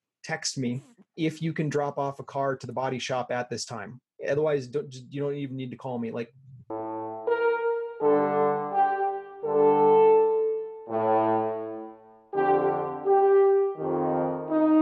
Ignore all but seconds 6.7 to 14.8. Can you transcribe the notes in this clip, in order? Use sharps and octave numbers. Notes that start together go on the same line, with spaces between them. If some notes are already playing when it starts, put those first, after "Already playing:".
Already playing: A2
A#4
G2 D3 A4
G4
G2 D3 A4
A2
F2 D3 G4
G4
F2 D#3
D#4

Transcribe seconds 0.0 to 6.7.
text me if you can drop off a car to the body shop at this time. Otherwise, don't, you don't even need to call me. Like,